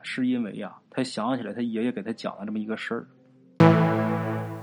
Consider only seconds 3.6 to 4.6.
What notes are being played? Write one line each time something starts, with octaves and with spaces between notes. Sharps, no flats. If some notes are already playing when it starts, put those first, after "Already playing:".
Already playing: A2 E3